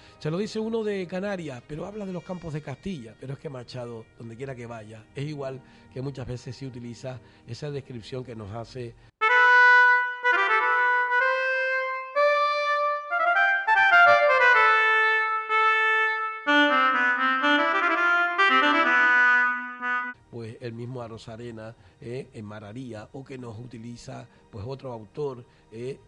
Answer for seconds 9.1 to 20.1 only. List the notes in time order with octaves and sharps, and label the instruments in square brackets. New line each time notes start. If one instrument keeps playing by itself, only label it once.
[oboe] A4
B4
B4
F4
G4
A4
B4
B4
C5
D5
F5
E5
F5
G5
A5
G5
F5
D5
C5
B4
A4
A4
D4
C4
B3
C4
D4
E4
G4
F4
E4
F4
G4
C4
D4
E4
B3
B3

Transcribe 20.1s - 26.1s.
pues el mismo Arosarena eh, en Mararía o que nos utiliza pues otro autor eh,